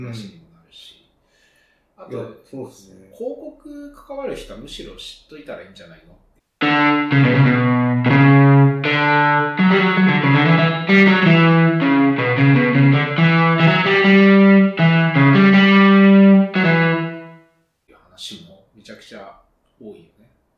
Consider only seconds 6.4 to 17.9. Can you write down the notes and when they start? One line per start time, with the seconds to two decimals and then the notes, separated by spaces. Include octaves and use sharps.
6.63 D3
7.12 C#3
7.25 B2
7.35 C#3
7.46 B2
8.06 B2
8.10 C#3
8.85 D3
9.59 F#3
9.70 G3
9.79 F#3
9.97 F#3
10.08 D3
10.23 C#3
10.33 D3
10.46 E3
10.59 E3
10.89 G3
11.08 F#3
11.23 F#3
11.26 E3
11.82 C#3
12.19 B2
12.38 C#3
12.56 B2
12.75 C#3
12.93 D3
13.18 E3
13.60 E3
13.68 F#3
13.86 G3
14.05 G3
14.79 E3
15.16 C#3
15.34 G3
15.54 G3
16.56 F#3
16.65 E3